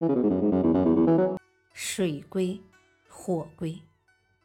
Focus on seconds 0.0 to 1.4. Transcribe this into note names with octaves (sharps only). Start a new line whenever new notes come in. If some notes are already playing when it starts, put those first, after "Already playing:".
E3
C#3
B2
G#2
F#2
G#2
F#2
E2
F#2
E2
E2
E3
F#3